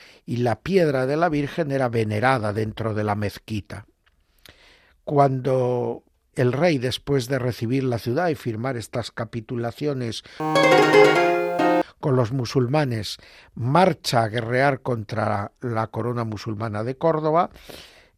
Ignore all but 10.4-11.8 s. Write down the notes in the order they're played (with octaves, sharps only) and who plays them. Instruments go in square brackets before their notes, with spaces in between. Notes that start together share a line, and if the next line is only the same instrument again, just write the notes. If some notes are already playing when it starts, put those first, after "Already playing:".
Already playing: [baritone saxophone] D#3
[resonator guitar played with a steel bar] C#5
C5
F#4 A#4
G#4
F#4 A#4
G#4 C5
F#4 A#4
[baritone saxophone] F3 [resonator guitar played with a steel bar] F4 G#4
[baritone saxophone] F3 [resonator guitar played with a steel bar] D#4 F#4